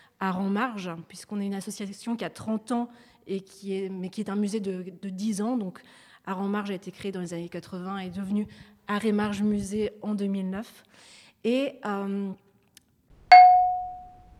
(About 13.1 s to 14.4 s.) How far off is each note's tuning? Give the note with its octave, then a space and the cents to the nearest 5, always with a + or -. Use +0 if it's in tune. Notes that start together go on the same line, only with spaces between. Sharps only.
F#5 -25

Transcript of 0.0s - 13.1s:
à en Marge, puisqu'on est une association qui a 30 ans et mais qui est un musée de, de 10 ans. Donc, Art Marge a été créé dans les années 80 et est devenu Arrêt Marge Musée en 2009. Et euh,